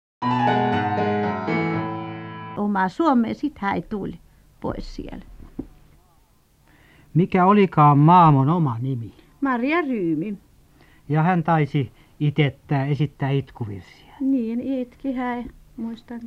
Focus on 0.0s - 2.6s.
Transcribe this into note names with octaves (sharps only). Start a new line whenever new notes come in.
B2 B5
A5
G#5
G#3 F#5 A5
G#2 F#5 A5
G#3
F#2
E3 A3
A2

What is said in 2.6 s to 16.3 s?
omaa Suomeen, sitten hän tuli pois siellä. Mikä olikaan Maamon oma nimi? Maria Ryymi. Ja hän taisi itettää esittää itkuvirsiä. Niin, itki hän, muistan